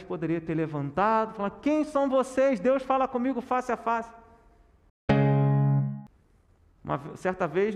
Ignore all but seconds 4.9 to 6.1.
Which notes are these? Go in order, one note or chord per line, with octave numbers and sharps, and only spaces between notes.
C#3 G#3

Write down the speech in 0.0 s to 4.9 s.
poderia ter levantado, falado: Quem são vocês? Deus fala comigo face a face.